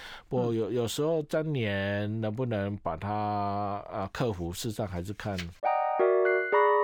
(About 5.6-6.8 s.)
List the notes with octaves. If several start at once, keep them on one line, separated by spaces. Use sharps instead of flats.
D5 D#5 F#5 G5 A#5 D#6
F#4 A#4 D5 E5
F#6 C7
G#4 D5 A#5 B5 C#6 A#6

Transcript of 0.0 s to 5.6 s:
不过有有时候粘连能不能把它啊克服，事实上还是看